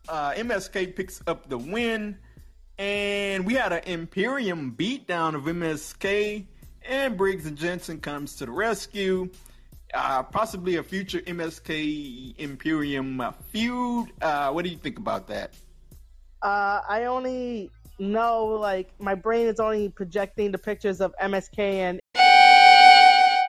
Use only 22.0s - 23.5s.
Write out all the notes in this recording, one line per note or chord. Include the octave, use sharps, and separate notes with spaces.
F#5 G5